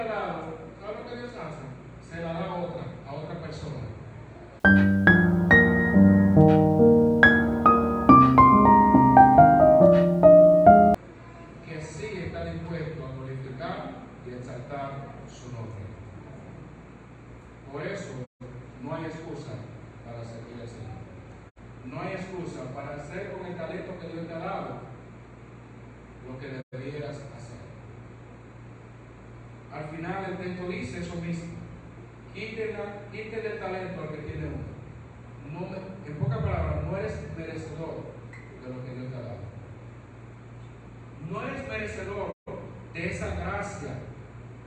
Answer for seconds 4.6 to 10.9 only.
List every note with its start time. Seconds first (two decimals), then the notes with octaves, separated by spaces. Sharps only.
4.64 G2 G6
5.07 F3 G#6
5.51 A#3 A#6
5.94 G2
6.36 D#3
6.79 A#3
7.23 A#3 G#6
7.66 A#3 D#6
8.09 C3 D6
8.38 C6
8.52 G#3
8.65 A#5
8.94 C3 A#5
9.17 G5
9.37 D#3 F5
9.60 D#5
9.80 F3 D5
10.23 D4 D#5
10.66 G#3 F5